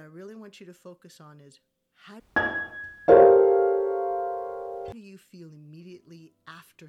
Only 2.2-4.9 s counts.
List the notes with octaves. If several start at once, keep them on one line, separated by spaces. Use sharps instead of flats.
G#6
G4 A4 A#4 C5 C#5 F5